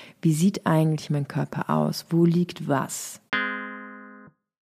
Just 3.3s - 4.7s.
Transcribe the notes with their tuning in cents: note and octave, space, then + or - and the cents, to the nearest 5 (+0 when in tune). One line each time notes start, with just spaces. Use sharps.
G#3 +0 C4 -30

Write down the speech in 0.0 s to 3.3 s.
wie sieht eigentlich mein Körper aus? Wo liegt was?